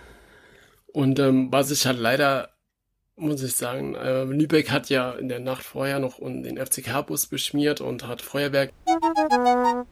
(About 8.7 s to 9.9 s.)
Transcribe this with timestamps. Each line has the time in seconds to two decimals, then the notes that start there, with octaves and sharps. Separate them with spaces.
8.87 E4 F#5
9.02 E4 A#5
9.15 D#4 G#5
9.30 B3 G#5
9.45 F#5
9.64 A#5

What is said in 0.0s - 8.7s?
Und ähm, was ich halt leider muss ich sagen. Äh, Lübeck hat ja in der Nacht vorher noch den FCK-Bus beschmiert und hat Feuerwerk